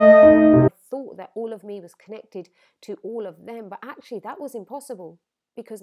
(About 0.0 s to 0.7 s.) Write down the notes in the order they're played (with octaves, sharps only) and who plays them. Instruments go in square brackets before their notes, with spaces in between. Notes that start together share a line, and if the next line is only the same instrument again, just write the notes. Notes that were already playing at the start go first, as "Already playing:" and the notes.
Already playing: [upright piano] A3 [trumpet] D#5
[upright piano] D#4
C3